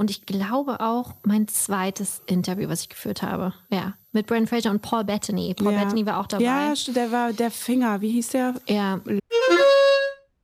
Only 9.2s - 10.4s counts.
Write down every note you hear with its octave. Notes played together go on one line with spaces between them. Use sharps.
A#4
C5
F4
C#5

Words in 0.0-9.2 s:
Und ich glaube auch mein zweites Interview, was ich geführt habe. Ja, mit Brandon Fraser und Paul Bettany. Paul ja. Bettany war auch dabei. Ja, der war der Finger. Wie hieß der? Ja.